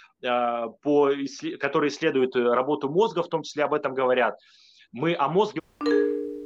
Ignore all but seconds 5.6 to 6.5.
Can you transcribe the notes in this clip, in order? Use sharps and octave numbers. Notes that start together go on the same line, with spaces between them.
D4 G#4 A#4